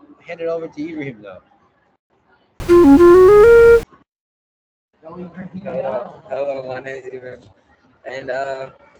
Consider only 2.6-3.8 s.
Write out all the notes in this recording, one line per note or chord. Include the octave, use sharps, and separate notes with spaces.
F4
C#4
F4
F#4
G#4
A#4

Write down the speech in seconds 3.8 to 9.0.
Hello, hello, my name is Ibrahim. And uh,